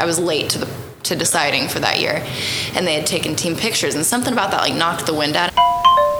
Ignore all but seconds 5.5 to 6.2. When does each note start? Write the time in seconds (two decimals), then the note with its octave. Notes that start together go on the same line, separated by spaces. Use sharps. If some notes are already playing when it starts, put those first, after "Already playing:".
5.57 F5 B5
5.85 C6
5.97 D5